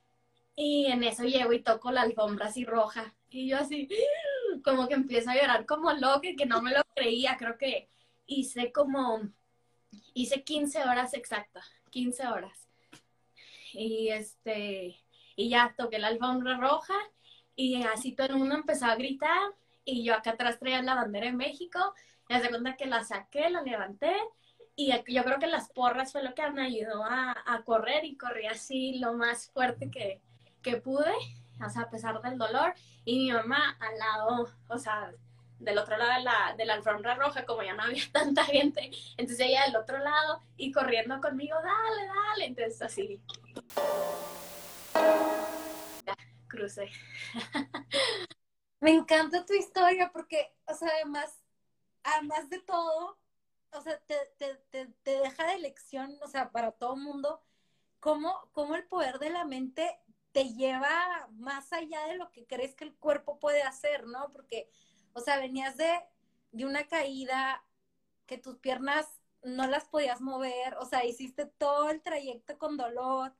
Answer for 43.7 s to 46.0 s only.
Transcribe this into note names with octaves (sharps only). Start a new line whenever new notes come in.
F3 D5
D#4 E4 G#4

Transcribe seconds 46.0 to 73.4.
crucé. Me encanta tu historia porque, o sea, además, además de todo, o sea, te, te, te, te deja de lección, o sea, para todo mundo, cómo, cómo el poder de la mente te lleva más allá de lo que crees que el cuerpo puede hacer, ¿no? Porque, o sea, venías de, de una caída que tus piernas no las podías mover, o sea, hiciste todo el trayecto con dolor